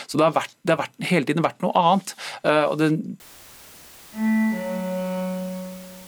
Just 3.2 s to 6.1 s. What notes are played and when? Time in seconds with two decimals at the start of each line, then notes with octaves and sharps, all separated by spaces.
4.14 A3
4.54 F#3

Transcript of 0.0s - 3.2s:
Så det har, vært, det har vært, hele tiden vært noe annet. Eh, og Det